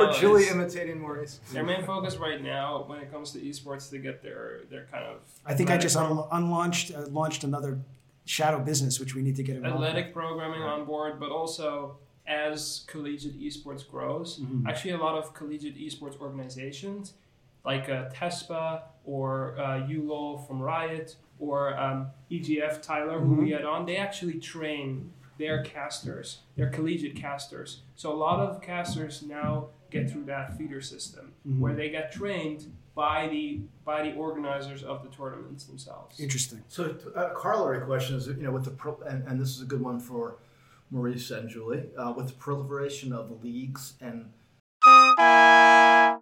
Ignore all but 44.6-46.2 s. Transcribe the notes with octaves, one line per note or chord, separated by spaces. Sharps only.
C4 D#6
A#3 E4 G#5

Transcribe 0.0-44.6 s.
Or Julie is- imitating Maurice. their main focus right now, when it comes to esports, to get their their kind of I think I just un- unlaunched uh, launched another shadow business, which we need to get involved. in. athletic programming on board, but also as collegiate esports grows, Mhm. actually a lot of collegiate esports organizations like uh, TESPA or uh, ULOL from Riot or um, EGF Tyler, who we had on, they actually train their casters, their collegiate casters. So a lot of casters now get through that feeder system Mhm. where they get trained by the by the organizers of the tournaments themselves. Interesting. So, uh, corollary question is, you know, with the pro- and, and this is a good one for Maurice and Julie, uh, with the proliferation of leagues and